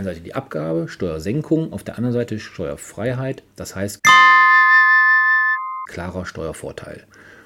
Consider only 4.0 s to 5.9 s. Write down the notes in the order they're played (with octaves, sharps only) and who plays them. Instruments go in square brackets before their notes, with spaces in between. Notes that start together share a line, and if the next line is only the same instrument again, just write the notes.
[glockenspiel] C6 D#6 C7 [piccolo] A6